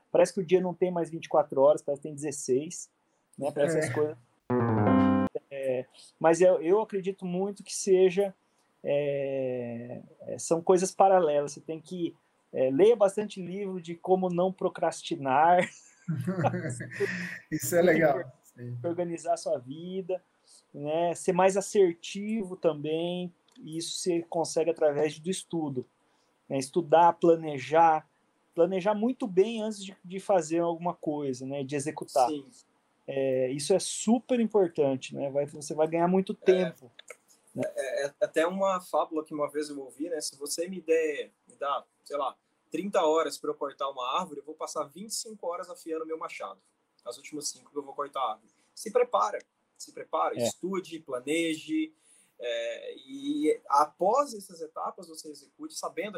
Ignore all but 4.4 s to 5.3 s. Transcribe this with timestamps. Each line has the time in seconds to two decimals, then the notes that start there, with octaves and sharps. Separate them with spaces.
4.50 B2
4.60 A#2
4.69 A2
4.77 G#2
4.87 G2 C4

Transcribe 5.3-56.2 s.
É, mas eu, eu acredito muito que seja é, é são coisas paralelas. Você tem que é, ler bastante livro de como não procrastinar. Isso é legal. organizar sua vida, né? ser mais assertivo também, e isso você consegue através do estudo. Né? Estudar, planejar, planejar muito bem antes de, de fazer alguma coisa, né? de executar. Sim. É, isso é super importante, né? Vai, você vai ganhar muito tempo. É, né? é, é, até uma fábula que uma vez eu ouvi, né? Se você me der, me dá, sei lá, 30 horas para eu cortar uma árvore, eu vou passar 25 horas afiando meu machado. As últimas 5 que eu vou cortar a árvore. Se prepara, se prepara, é. estude, planeje, é, e após essas etapas você execute sabendo